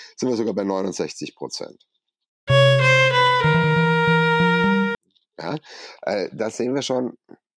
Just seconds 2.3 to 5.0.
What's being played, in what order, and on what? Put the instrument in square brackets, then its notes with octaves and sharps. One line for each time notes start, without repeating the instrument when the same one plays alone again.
[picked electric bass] C3 [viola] C#5
[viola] C5
B4
[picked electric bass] D#3 [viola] A#4
[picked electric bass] E3
D#3
E3
E3
F3
G3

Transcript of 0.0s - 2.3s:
sind wir sogar bei 69 Prozent.